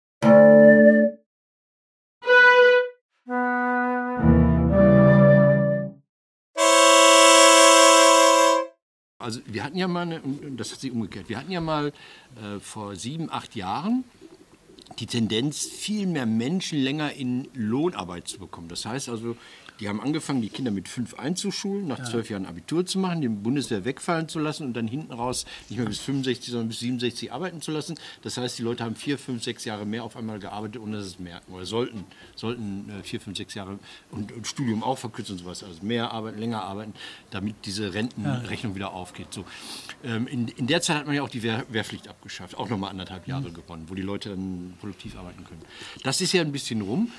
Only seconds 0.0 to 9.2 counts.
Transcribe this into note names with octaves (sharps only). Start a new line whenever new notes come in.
D2 D5
B4
B3
D#2 C3 E3
C#3 E3 G3 D5
E4 C5 C#5